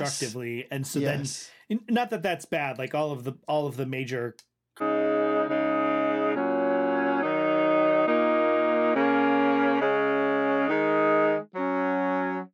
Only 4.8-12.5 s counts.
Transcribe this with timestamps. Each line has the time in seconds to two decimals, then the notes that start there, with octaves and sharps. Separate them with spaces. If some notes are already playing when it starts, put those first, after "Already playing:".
Already playing: C#3 G#3 D#4
5.48 C#3 G#3 D#4
6.35 A#2 F#3 C#4
7.22 D#3 F#3 D#4
8.07 A#2 A#3 D#4
8.95 C#3 A#3 C#4
9.81 C#3 G#3 C#4
10.67 D#3 G#3 D#4
11.54 F#3 C#4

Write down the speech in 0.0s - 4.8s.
constructively. And so Yes. then, not that that's bad, like all of the, all of the major